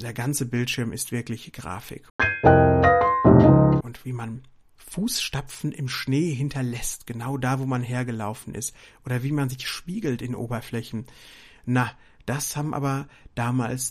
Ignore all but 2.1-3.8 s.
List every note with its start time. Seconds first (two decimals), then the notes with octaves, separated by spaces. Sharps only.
2.20 G6 G#6 C7 D#7
2.43 C2 F2 A#4 D#5 G5 F#6
2.83 B4 F5 D#6 A#6
3.01 C6
3.25 B1 F2 A2 C3
3.44 C#2 F3 D#4 D#5